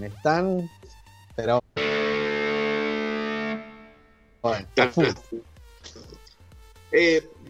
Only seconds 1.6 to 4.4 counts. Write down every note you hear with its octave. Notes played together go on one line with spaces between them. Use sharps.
A3 D4